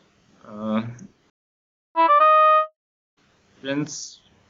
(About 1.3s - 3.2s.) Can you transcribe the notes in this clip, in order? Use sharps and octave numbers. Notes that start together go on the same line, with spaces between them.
E4
D5
D#5